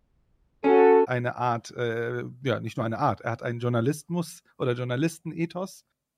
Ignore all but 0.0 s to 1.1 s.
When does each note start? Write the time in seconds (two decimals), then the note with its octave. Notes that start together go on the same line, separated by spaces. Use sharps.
0.64 C#4 F#4 A4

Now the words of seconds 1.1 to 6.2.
eine Art, äh, ja, nicht nur eine Art, er hat einen Journalismus oder Journalistenethos.